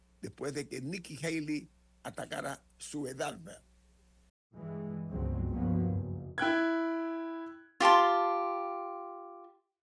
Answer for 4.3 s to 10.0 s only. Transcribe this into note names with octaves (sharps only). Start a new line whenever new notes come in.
G2 E3 G#3
G1 C#2 D3 F#3 G#3 C4
F#1 G2 F3 F#3 A#3 B3
F#1
E4 G5 F#6 G#6
F4 G4 A5 C6